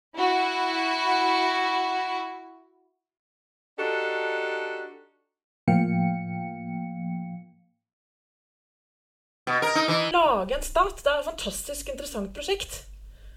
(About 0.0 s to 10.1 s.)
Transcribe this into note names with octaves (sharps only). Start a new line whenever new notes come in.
E4 F#4
D4 D#4 F#4 G4 A4
A2 F3 A#3 F5 G5 C#7
B2
A#4
D#4
E3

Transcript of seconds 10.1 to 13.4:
lage en stat Det er et fantastisk interessant prosjekt.